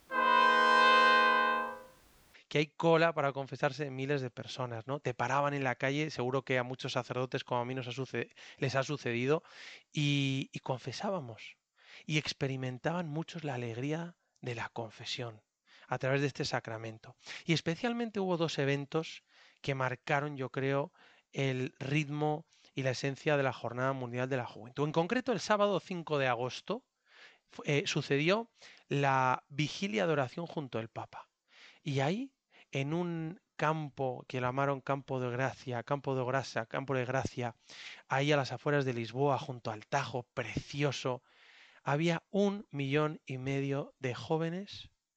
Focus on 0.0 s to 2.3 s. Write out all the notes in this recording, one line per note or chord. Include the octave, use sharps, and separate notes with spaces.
A#3 D#4 G#4 B4 C5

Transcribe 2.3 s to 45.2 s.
que hay cola para confesarse de miles de personas, ¿no? Te paraban en la calle, seguro que a muchos sacerdotes como a mí nos ha les ha sucedido, y, y confesábamos. Y experimentaban muchos la alegría de la confesión a través de este sacramento. Y especialmente hubo dos eventos que marcaron, yo creo, el ritmo y la esencia de la Jornada Mundial de la Juventud. En concreto, el sábado 5 de agosto eh, sucedió la vigilia de oración junto al Papa. Y ahí, en un campo que llamaron campo de gracia, campo de grasa, campo de gracia, ahí a las afueras de Lisboa, junto al Tajo, precioso, había un millón y medio de jóvenes